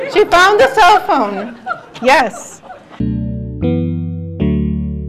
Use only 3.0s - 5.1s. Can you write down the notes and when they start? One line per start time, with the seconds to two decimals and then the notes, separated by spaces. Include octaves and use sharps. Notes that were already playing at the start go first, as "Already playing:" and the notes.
Already playing: C#2 B2 F#3 A3 D4
3.61 F#2 E3 B3
4.40 D2 D3 F#3 A3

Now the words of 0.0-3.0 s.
She found the cell phone. Yes.